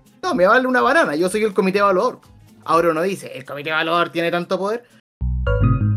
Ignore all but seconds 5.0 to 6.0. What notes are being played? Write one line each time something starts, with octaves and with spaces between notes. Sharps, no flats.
B1
G#1 B4 C#5 F6
G1 A2 C3 D#6
G#2